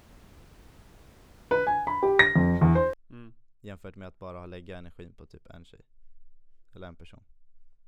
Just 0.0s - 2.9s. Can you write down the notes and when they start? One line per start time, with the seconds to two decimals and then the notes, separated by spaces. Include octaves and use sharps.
1.51 B4
1.67 G#5
1.87 B5
2.03 G4
2.19 A#6
2.36 F2
2.61 E2
2.75 C5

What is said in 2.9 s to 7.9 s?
mm. Jämfört med att bara lägga energin på typ en tjej. Eller en person.